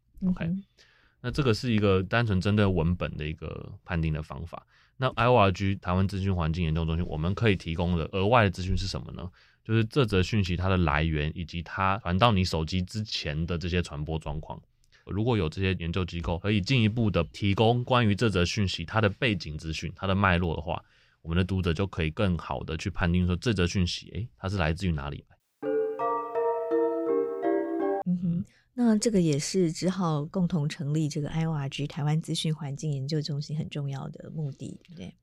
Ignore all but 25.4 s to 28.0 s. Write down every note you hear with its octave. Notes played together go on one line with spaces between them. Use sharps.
D4 A4 C5
A#4 F5 A#5 D6
A#4 E5 A#5
E4 A#4 E5
D4 G4 A#4
E4 G4 D5 F5
D4 G4 D5 G5